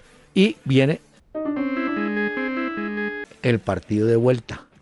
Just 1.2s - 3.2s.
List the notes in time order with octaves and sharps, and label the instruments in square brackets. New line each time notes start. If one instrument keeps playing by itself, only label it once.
[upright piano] D#4
D4
[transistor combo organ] C4 [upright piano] C#4
[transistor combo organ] E4
[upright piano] D4
[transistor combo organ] G#3
G#4
C4
E4
G#3
G#4